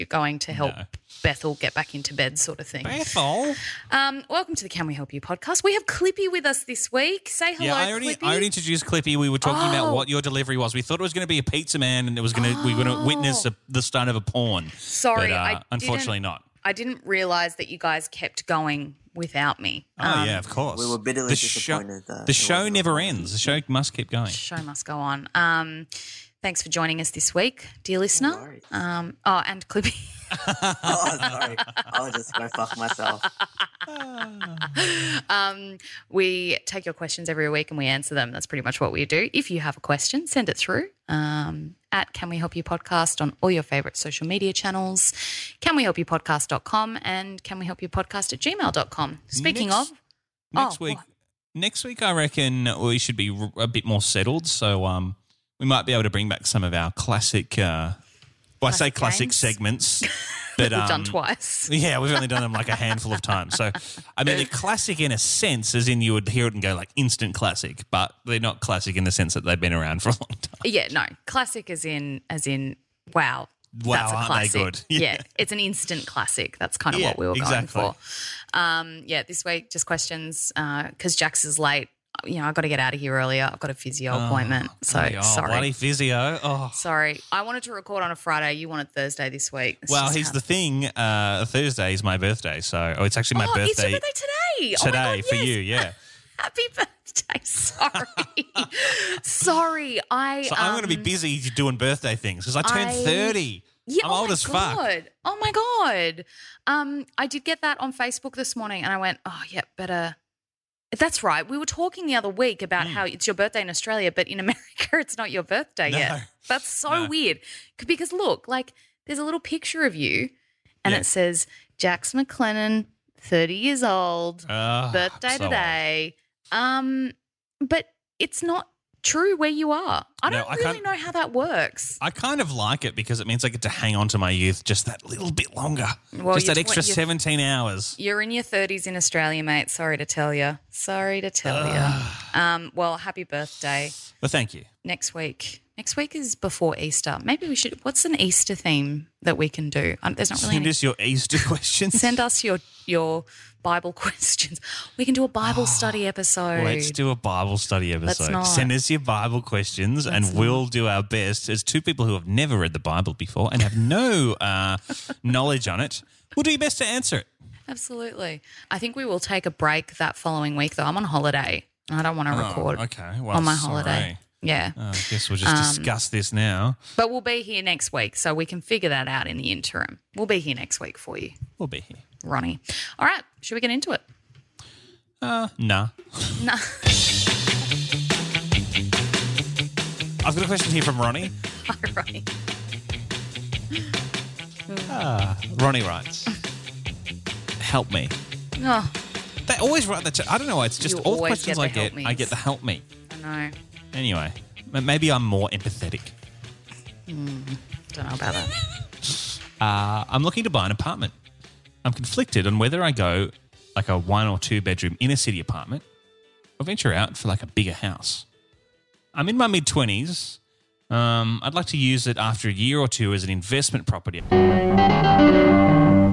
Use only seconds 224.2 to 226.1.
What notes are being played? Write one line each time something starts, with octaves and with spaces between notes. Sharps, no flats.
G2 F#4
F#3
G2
G4
D#3 G#4
G2 G4
D4
F#3
D4
G2
D#3
G2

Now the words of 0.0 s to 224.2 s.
You're going to help No. Bethel get back into bed, sort of thing. Bethel. Um, welcome to the Can We Help You podcast. We have Clippy with us this week. Say hello, Yeah, I already, Clippy. I already introduced Clippy. We were talking Oh. about what your delivery was. We thought it was going to be a pizza man, and it was going to we were going to witness a, the start of a porn. Sorry, but, uh, unfortunately not. I didn't realize that you guys kept going without me. Oh Um, yeah, of course. we were bitterly the show, disappointed that the show never a ends. The show must keep going. The show must go on. Um, thanks for joining us this week, dear listener. worries. Um, oh, and Clippy. oh, sorry. I'll just go fuck myself. um, we take your questions every week and we answer them. That's pretty much what we do. If you have a question, send it through um, at Can We Help You Podcast on all your favorite social media channels, Can We Help You Podcast.com and Can We Help You Podcast at gmail.com. Speaking Next- of, Next Oh, week, what? next week, I reckon we should be a bit more settled. So um, we might be able to bring back some of our classic. Uh, well, I say Classic games? segments, but we've done um, twice. Yeah, we've only done them like a handful of times. So, I mean, they're classic in a sense, as in you would hear it and go like instant classic, but they're not classic in the sense that they've been around for a long time. Yeah, no. Classic as in as in wow. Wow, that's a aren't they classic. good? Yeah. Yeah. it's an instant classic. That's kind of Yeah, what we were exactly. going for. Um, yeah, this week just questions because Jax is late. You know, I got to get out of here earlier. I've got a physio appointment, so Bloody- oh, sorry. bloody physio. Oh. Sorry, I wanted to record on a Friday. You wanted Thursday this week. It's Well, here's the thing. Uh, Thursday is my birthday, so oh, it's actually my oh, it's birthday your birthday today. today oh my God, for yes. you. Yeah. Happy birthday. Sorry, sorry. I. So I'm going to be um, busy doing birthday things because I turned I- 30. Yeah, I'm oh old my as fuck. God. Oh my god. Um, I did get that on Facebook this morning, and I went, oh yeah, better. That's right. We were talking the other week about how it's your birthday in Australia, but in America, it's not your birthday. No. yet. That's so No. weird. Because look, like, there's a little picture of you, and Yeah. it says Jax McLennan, 30 years old, Ah, birthday so old. today. Um, but it's not true where you are. I No, don't I really know how that works. I kind of like it because it means I get to hang on to my youth just that little bit longer. Well, just that extra 17 hours. You're in your 30s in Australia, mate. Sorry to tell you. Sorry to tell you. Um, well, happy birthday. Well, thank you. Next week. Next week is before Easter. Maybe we should. What's an Easter theme that we can do? Um, there's not really Send any. us your Easter questions. Send us your your Bible questions. We can do a Bible study episode. Let's do a Bible study episode. not. Send us your Bible questions, and we'll do our best as two people who have never read the Bible before and have no uh, knowledge on it. We'll do your best to answer it. Absolutely. I think we will take a break that following week, though. I'm on holiday. I don't want to record Oh, okay. Well, on my sorry. holiday. Yeah. Oh, I guess we'll just discuss this now. But we'll be here next week, so we can figure that out in the interim. We'll be here next week for you, We'll be here. Ronnie. All right, should we get into it? Uh, nah. No. I've got a question here from Ronnie. Hi, Ronnie. Ronnie writes, "Help me." Oh, They always write that. I don't know. why. It's just You all the questions I get. me's. I get the help me. I know. Anyway, m- maybe I'm more empathetic. Don't know about that. Uh, I'm looking to buy an apartment. I'm conflicted on whether I go like a one or two bedroom inner city apartment or venture out for like a bigger house. I'm in my mid 20s. Um, I'd like to use it after a year or two as an investment property,